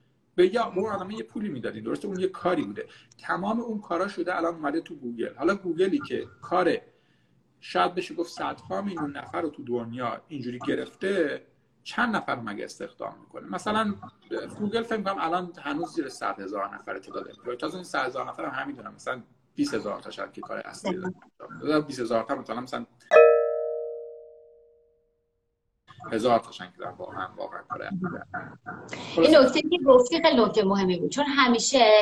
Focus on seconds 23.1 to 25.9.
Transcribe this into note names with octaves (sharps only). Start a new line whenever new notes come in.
A#4 D5 D#5 F5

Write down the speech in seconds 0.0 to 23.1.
به یا اون آدم یه پولی می‌دادین. درسته؟ اون یه کاری بوده. تمام اون کارا شده الان اومده تو گوگل. حالا گوگلی که کار شاید بشه گفت صدها میلیون نفر رو تو دنیا اینجوری گرفته چند نفر مگه استخدام می‌کنه؟ مثلا گوگل فکر کنم الان هنوز زیر 100 هزار نفر تعداد employee تازه این 100 هزار نفر هم همین مثلا 20 هزار تا شاید که کار اصلی دارن 20 هزار تا مثلا مثلا